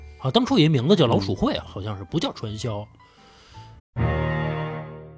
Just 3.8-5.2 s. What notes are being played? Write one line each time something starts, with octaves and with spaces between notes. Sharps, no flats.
D#2 A#2 D#3